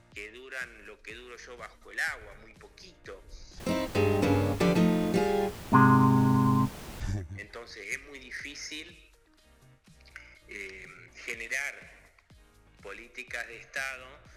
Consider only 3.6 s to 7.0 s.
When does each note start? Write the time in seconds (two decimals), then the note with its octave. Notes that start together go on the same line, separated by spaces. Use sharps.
3.66 C4 D#4 E4
3.95 G2 G3 G#3 D#4
4.22 G2 C#3 A#3 C#4 D4
4.60 E2 D3 F3 G4 D5
4.75 F3 A3 D#4
5.14 G3 F4 G#4
5.72 G#2 C3 G#3